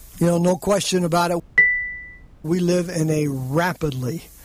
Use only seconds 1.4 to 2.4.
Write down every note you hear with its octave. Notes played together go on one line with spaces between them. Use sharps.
B6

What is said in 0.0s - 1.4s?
You know, no question about it.